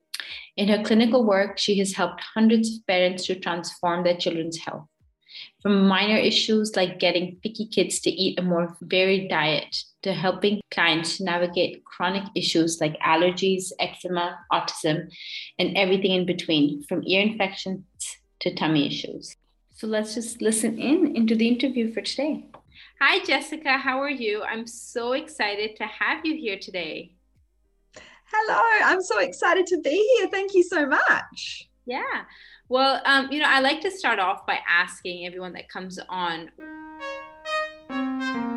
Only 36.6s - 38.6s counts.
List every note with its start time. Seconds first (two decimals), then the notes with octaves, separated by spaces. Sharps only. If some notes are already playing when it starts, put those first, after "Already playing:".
Already playing: D#4
37.00 C#5
37.45 D#5
37.90 C4 C#5
38.20 C5
38.34 A#3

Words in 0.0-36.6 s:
In her clinical work, she has helped hundreds of parents to transform their children's health. From minor issues like getting picky kids to eat a more varied diet to helping clients navigate chronic issues like allergies, eczema, autism, and everything in between, from ear infections to tummy issues. So let's just listen in into the interview for today. Hi, Jessica. How are you? I'm so excited to have you here today. Hello. I'm so excited to be here. Thank you so much. Yeah. Well, um, you know, I like to start off by asking everyone that comes on